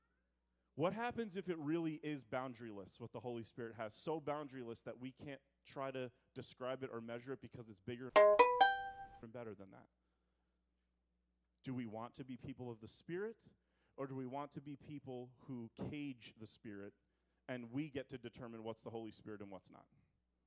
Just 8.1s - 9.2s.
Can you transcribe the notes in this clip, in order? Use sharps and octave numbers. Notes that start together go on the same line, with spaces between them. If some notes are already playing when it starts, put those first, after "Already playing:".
G#3
B4
G5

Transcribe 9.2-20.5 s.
and better than that? Do we want to be people of the Spirit, or do we want to be people who cage the Spirit and we get to determine what's the Holy Spirit and what's not?